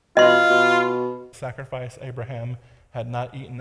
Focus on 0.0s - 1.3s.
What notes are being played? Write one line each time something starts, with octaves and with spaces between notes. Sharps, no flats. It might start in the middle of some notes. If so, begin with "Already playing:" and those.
B2 F4 D#5 C6
B2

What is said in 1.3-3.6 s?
sacrifice. Abraham had not eaten